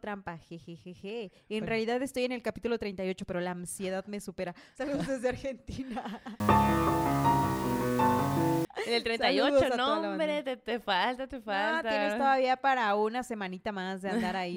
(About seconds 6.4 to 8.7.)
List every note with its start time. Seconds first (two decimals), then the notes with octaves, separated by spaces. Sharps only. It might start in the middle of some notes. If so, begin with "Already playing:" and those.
Already playing: G#2
6.49 C#2 A5
6.68 E3
6.87 C#2
7.06 C#3
7.24 C2 A#5
7.43 C2
7.62 B2
7.81 B2
7.99 G1 A5
8.18 C#3
8.37 E3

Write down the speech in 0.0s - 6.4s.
trampa, jejejeje. En Bueno. realidad estoy en el capítulo 38, pero la ansiedad me supera. Saludos desde Argentina.